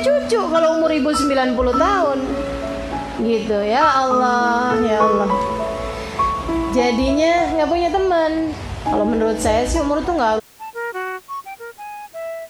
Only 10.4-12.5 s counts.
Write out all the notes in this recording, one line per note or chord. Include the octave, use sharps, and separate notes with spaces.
A5
A#4
F#4
C#6
G5
A#4
G#5
E5